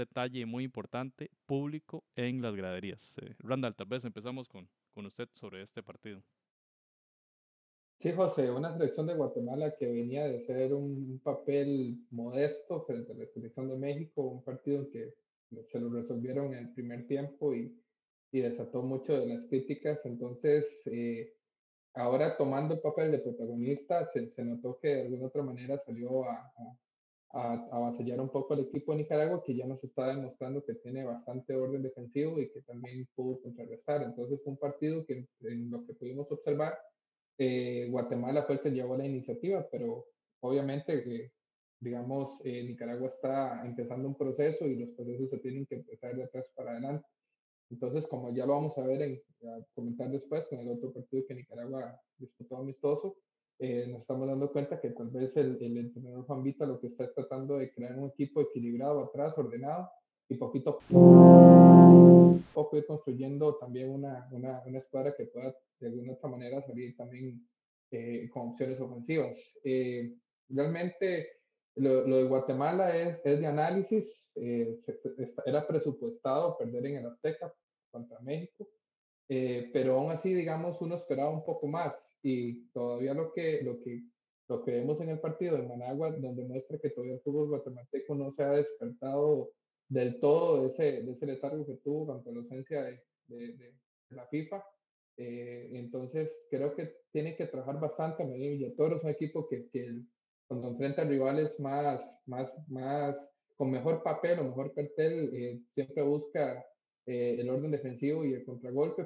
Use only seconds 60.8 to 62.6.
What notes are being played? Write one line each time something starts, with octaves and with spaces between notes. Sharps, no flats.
C2 C3 F3